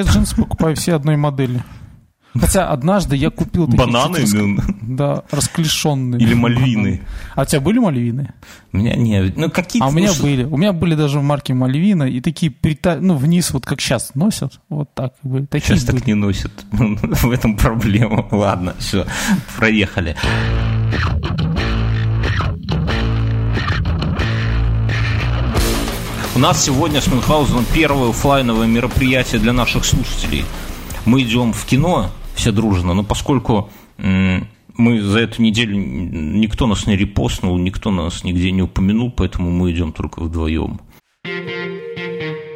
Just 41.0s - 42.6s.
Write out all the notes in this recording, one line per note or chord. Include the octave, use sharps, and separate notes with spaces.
F3 G4
F3 A#4
G4
A#4
F3 A#4
D#3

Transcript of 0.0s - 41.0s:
Я джинсы покупаю все одной модели. Хотя однажды я купил такие Бананы чуть рас- Да, расклешенные. или мальвины. А у тебя были мальвины? У меня не, ну какие-то... А у меня были. У меня были даже в марке Мальвина и такие прита... ну, вниз, вот как сейчас носят. Вот так были. Такие Сейчас так были. не носят. В этом проблема. Ладно, все, проехали. У нас сегодня с Мюнхгаузеном первое оффлайновое мероприятие для наших слушателей. Мы идем в кино все дружно, но поскольку мы за эту неделю никто нас не репостнул, никто нас нигде не упомянул, поэтому мы идем только вдвоем.